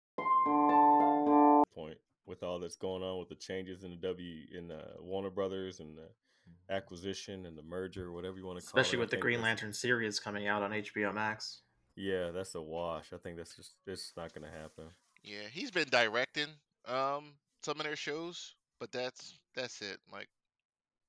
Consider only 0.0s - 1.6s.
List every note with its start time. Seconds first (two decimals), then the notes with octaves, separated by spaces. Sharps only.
0.18 C6
0.46 D3
0.69 A5
1.00 F5
1.26 D3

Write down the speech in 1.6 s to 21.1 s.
point with all that's going on with the changes in the W in uh, Warner Brothers and the acquisition and the merger, or whatever you want to call it. Especially I with the Green Lantern series coming out on HBO Max. Yeah, that's a wash. I think that's just it's not gonna happen. yeah, he's been directing um some of their shows, but that's that's it. Like